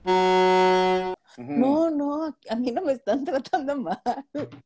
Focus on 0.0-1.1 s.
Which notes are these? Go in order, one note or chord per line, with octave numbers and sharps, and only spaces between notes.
F#3